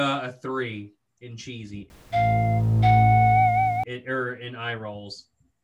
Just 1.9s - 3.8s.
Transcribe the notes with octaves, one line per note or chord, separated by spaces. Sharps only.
A1 F5
F#5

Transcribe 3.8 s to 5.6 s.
it, or in eye rolls.